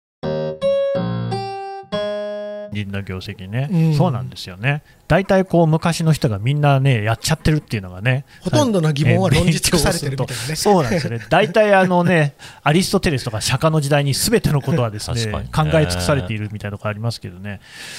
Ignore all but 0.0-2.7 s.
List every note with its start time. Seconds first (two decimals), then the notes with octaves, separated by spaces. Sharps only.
0.23 D#2
0.62 C#5
0.95 A#1
1.31 G4
1.92 G#3